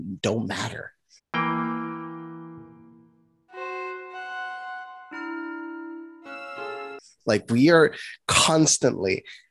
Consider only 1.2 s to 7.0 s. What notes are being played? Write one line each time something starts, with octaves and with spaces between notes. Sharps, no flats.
E3 A#3 G5
F#4 C5
F#5 C6
D4 E4 A#5 F6
C#4 F5 F#5 E6
F4 G#4 A4